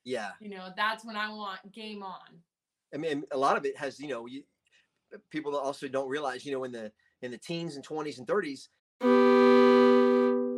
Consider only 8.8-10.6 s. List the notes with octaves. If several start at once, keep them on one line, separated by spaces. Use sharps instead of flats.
B3 G4